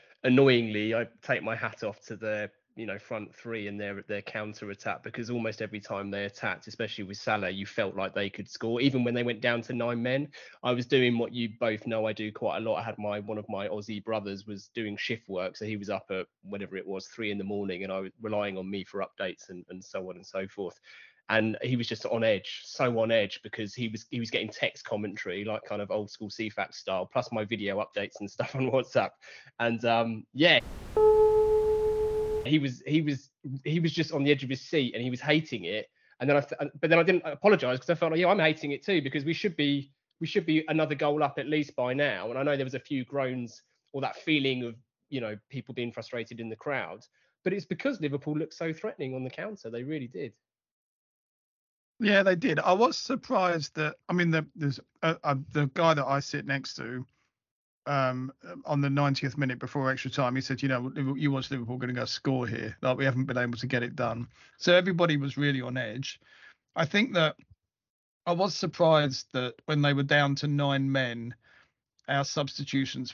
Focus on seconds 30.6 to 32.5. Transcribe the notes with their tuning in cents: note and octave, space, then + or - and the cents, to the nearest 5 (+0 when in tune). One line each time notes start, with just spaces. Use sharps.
A4 -40